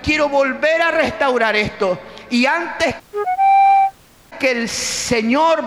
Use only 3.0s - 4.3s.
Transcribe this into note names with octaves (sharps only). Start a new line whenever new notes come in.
G#4
F#5
G5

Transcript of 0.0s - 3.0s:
quiero volver a restaurar esto. Y antes